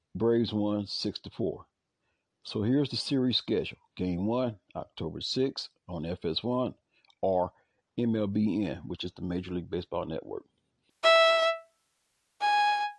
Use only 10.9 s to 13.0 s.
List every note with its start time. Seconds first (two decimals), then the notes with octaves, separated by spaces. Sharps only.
11.03 E5
12.41 G#5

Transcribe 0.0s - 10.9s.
Braves won 6 to 4. So here's the series schedule. Game 1, October 6th on FS1 or MLBN, which is the Major League Baseball Network.